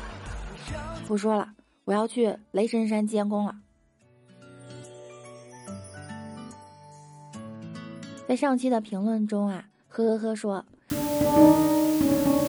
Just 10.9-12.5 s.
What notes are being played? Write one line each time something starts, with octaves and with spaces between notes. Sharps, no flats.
D4
D4
D#4
C#4
D4
C#4